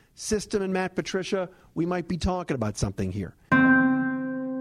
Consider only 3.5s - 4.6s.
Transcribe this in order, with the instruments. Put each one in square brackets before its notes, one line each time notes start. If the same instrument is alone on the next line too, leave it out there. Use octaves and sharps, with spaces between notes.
[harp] C4